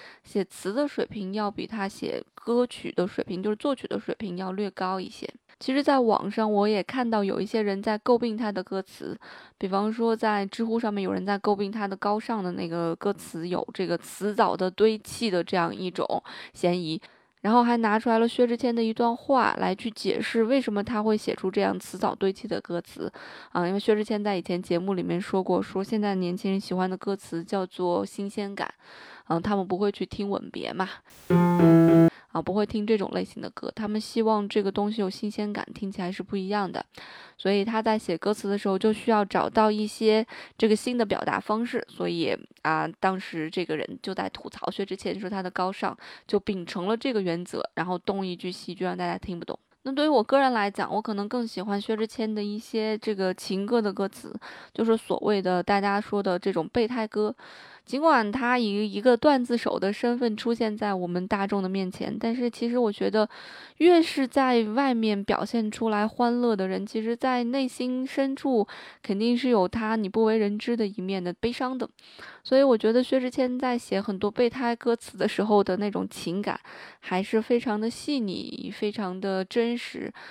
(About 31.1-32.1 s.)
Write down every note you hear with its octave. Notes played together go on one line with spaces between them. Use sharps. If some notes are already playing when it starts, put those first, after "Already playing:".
F3
E3
E3